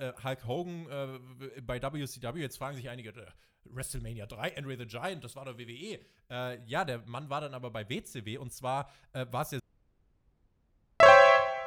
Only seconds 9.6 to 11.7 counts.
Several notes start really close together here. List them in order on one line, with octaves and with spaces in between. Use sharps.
E5 C#5 C5 G5